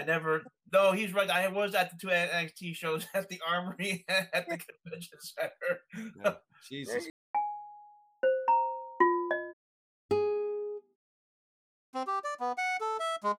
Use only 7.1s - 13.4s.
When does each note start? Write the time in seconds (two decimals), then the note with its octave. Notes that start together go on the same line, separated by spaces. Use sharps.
7.35 G#5
8.23 C5
8.48 A#5
9.00 F4
9.31 D#5
10.11 G#4
11.94 C4
12.07 G4
12.24 D5
12.40 B3
12.58 F#5
12.81 A4
13.00 E5
13.23 G#3